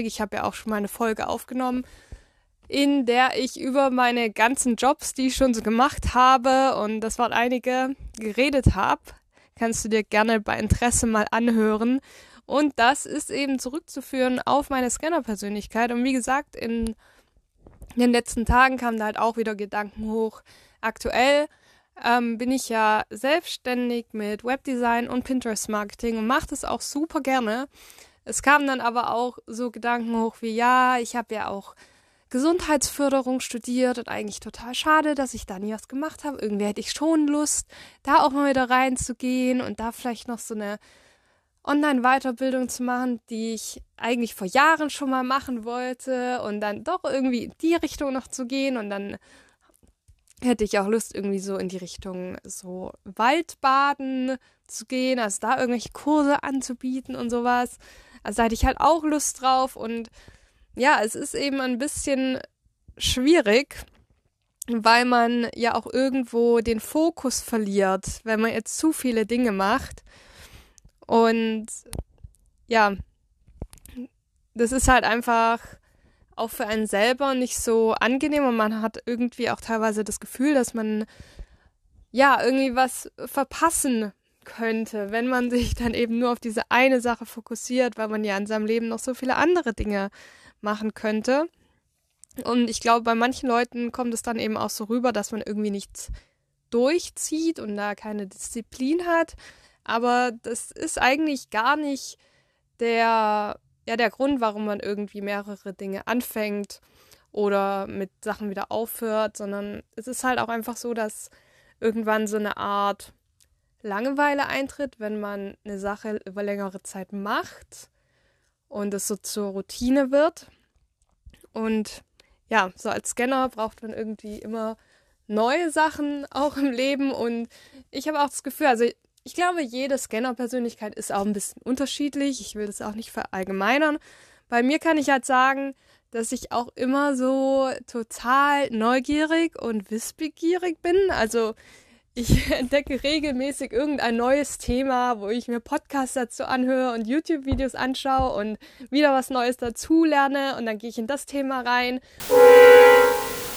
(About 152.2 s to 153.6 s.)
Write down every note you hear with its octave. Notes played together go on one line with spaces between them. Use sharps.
C4 C#4 G#4 A#4 B4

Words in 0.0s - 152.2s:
Ich habe ja auch schon mal eine Folge aufgenommen, in der ich über meine ganzen Jobs, die ich schon so gemacht habe, und das waren einige, geredet habe. Kannst du dir gerne bei Interesse mal anhören. Und das ist eben zurückzuführen auf meine Scanner-Persönlichkeit. Und wie gesagt, in den letzten Tagen kamen da halt auch wieder Gedanken hoch. Aktuell ähm, bin ich ja selbstständig mit Webdesign und Pinterest-Marketing und mache das auch super gerne. Es kamen dann aber auch so Gedanken hoch wie, ja, ich habe ja auch Gesundheitsförderung studiert und eigentlich total schade, dass ich da nie was gemacht habe. Irgendwie hätte ich schon Lust, da auch mal wieder reinzugehen und da vielleicht noch so eine Online-Weiterbildung zu machen, die ich eigentlich vor Jahren schon mal machen wollte und dann doch irgendwie in die Richtung noch zu gehen und dann hätte ich auch Lust, irgendwie so in die Richtung so Waldbaden zu gehen, also da irgendwelche Kurse anzubieten und sowas. Also da hätte ich halt auch Lust drauf und ja, es ist eben ein bisschen schwierig, weil man ja auch irgendwo den Fokus verliert, wenn man jetzt zu viele Dinge macht. Und ja, das ist halt einfach auch für einen selber nicht so angenehm und man hat irgendwie auch teilweise das Gefühl, dass man ja irgendwie was verpassen könnte, wenn man sich dann eben nur auf diese eine Sache fokussiert, weil man ja in seinem Leben noch so viele andere Dinge machen könnte. Und ich glaube, bei manchen Leuten kommt es dann eben auch so rüber, dass man irgendwie nichts durchzieht und da keine Disziplin hat. Aber das ist eigentlich gar nicht der, ja, der Grund, warum man irgendwie mehrere Dinge anfängt oder mit Sachen wieder aufhört, sondern es ist halt auch einfach so, dass irgendwann so eine Art Langeweile eintritt, wenn man eine Sache über längere Zeit macht und es so zur Routine wird. Und ja, so als Scanner braucht man irgendwie immer neue Sachen auch im Leben und ich habe auch das Gefühl, also ich glaube, jede Scanner-Persönlichkeit ist auch ein bisschen unterschiedlich. Ich will das auch nicht verallgemeinern. Bei mir kann ich halt sagen, dass ich auch immer so total neugierig und wissbegierig bin. Also ich entdecke regelmäßig irgendein neues Thema, wo ich mir Podcasts dazu anhöre und YouTube-Videos anschaue und wieder was Neues dazu lerne und dann gehe ich in das Thema rein